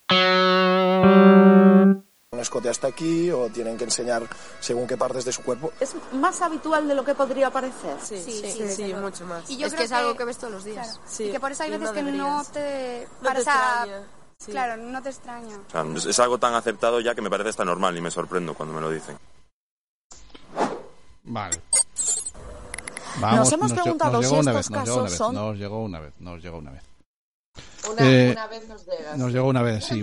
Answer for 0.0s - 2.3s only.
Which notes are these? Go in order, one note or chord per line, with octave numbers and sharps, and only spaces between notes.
F#3
G3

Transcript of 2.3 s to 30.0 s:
un escote hasta aquí o tienen que enseñar según qué partes de su cuerpo. ¿Es más habitual de lo que podría parecer? Sí, sí, sí, sí, sí. mucho más. Y yo es que es algo que ves todos los días. Sí. Y que por eso hay veces no que no te No te a... Claro, no te extraña. O sea, es- algo tan aceptado ya que me parece hasta normal y me sorprendo cuando me lo dicen. Vale. Nos hemos preguntado nos si estos vez, nos llegó una casos vez, son- Nos llegó una vez, nos llegó una vez. Una, Eh, una vez nos llegas. Nos llegó una vez, sí.